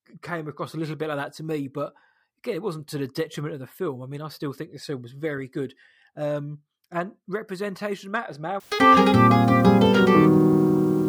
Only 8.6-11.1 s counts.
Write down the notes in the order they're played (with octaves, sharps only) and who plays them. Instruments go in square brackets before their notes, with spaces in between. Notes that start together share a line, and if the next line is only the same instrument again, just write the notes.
[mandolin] G#4
[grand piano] C4 [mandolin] G4 A4
[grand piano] G3 [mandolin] G#4 A#4
[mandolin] G#4
[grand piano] A#2 [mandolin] G4 A4
[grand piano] F4 [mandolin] G#4
[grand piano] C4 [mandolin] G4
[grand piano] G3 [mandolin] G#4
[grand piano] B3 [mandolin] A4
[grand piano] F#3 [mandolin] A#4
[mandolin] G4 A4
[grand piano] D#3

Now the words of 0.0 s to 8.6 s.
came across a little bit like that to me. But again, it wasn't to the detriment of the film. I mean, I still think this film was very good. Um, and representation matters, man.